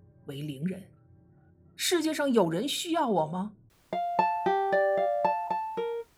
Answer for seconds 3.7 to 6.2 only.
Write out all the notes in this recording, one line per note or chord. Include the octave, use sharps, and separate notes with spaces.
F5
A5
G4
D5
F5
A5
A5
A#4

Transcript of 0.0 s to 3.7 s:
为零人。世界上有人需要我吗？